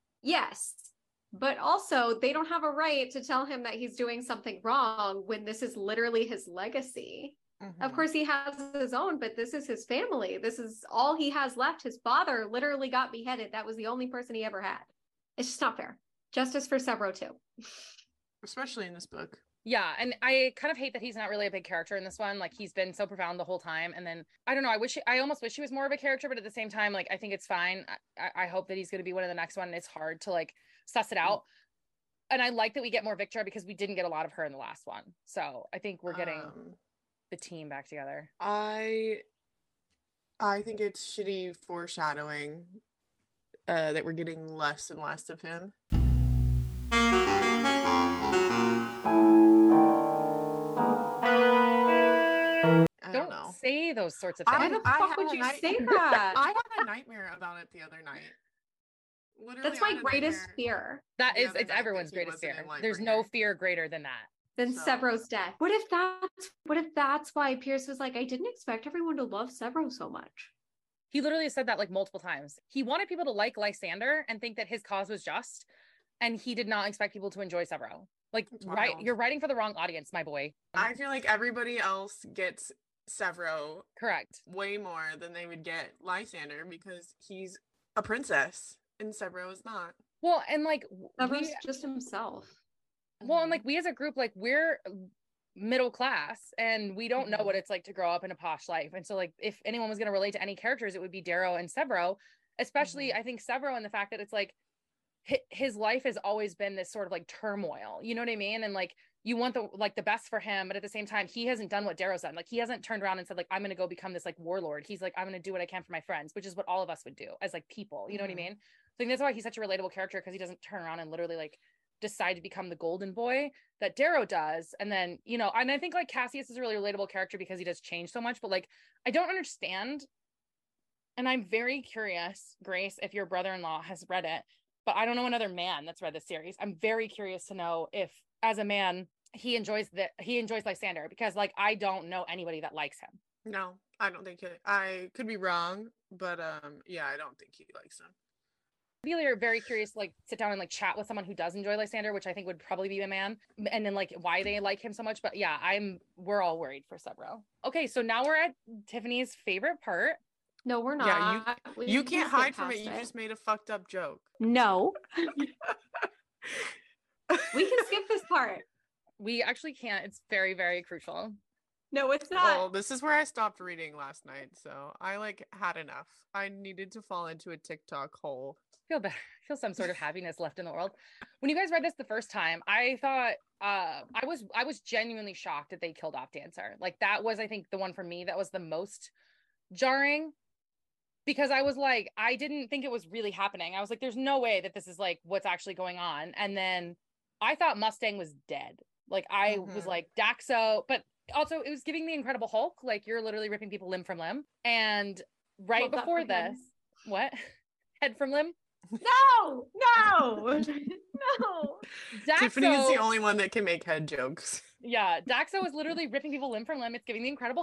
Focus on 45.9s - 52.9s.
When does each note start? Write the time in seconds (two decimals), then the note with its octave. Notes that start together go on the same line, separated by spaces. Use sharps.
45.92 B1 B3
46.92 A#3
47.11 F#3
47.26 G2
47.41 A#3
47.63 C#4
47.83 F2
48.19 C#2
48.31 F#3
48.49 A#2
49.04 A2 E4 G#5 A5
49.70 D3 D#3
50.76 G#3 A#3 B3
51.23 A#3 B3 B4
51.88 E4
52.63 E3 A#4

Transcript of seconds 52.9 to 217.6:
I don't, know. say those sorts of I- things. Why the I fuck would a you night- say that? I had a nightmare about it the other night. Literally, That's my greatest nightmare. fear. that the is other it's everyone's greatest fear. There's no Lightbringer. fear greater than that. than So- Sevro's death. What if that's what if that's why Pierce was like, I didn't expect everyone to love Sevro so much. He literally said that like multiple times. He wanted people to like Lysander and think that his cause was just, and he did not expect people to enjoy Sevro. Like, It's right, you're writing for the wrong audience, my boy. I feel like everybody else gets Sevro Correct. way more than they would get Lysander because he's a princess and Sevro is not. Well, and like, Sevro's we, just himself. well, and like we as a group, like we're middle class and we don't know Mhm. what it's like to grow up in a posh life. And so, like, if anyone was going to relate to any characters, it would be Darrow and Sevro. Especially, I think Sevro and the fact that it's like hi- his life has always been this sort of like turmoil. You know what I mean? And like you want the like the best for him, but at the same time, he hasn't done what Darrow's done. Like he hasn't turned around and said like I'm going to go become this like warlord. He's like I'm going to do what I can for my friends, which is what all of us would do as like people. You know Mhm. what I mean? So I think that's why he's such a relatable character because he doesn't turn around and literally like decide to become the golden boy that Darrow does. And then, you know, and I think like Cassius is a really relatable character because he does change so much, but like I don't understand. And I'm very curious, Grace, if your brother-in-law has read it, but I don't know another man that's read the series. I'm very curious to know if as a man he enjoys the he enjoys Lysander because like I don't know anybody that likes him. No, I don't think he, I could be wrong, but um, yeah, I don't think he likes him. really are very curious, like sit down and like chat with someone who does enjoy Lysander, which I think would probably be a man, and then like why they like him so much. But yeah, I'm we're all worried for Sevro. Okay, so now we're at Tiffany's favorite part. No, we're not. Yeah, We You can can't hide from it. past You just made a fucked up joke. No. we can skip this part. We actually can't. It's very, very crucial. No, it's Well, not. this is where I stopped reading last night, so I like had enough. I needed to fall into a TikTok hole. feel better feel some sort of happiness left in the world when you guys read this the first time i thought uh i was i was genuinely shocked that they killed off dancer like that was i think the one for me that was the most jarring because i was like i didn't think it was really happening i was like there's no way that this is like what's actually going on and then i thought mustang was dead like i was Mhm. like daxo but also it was giving the incredible hulk like you're literally ripping people limb from limb and right Love before for him. this what head from limb No, no, no. Daxo, Tiffany is the only one that can make head jokes. yeah, Daxo is literally ripping people limb from limb. It's giving the Incredible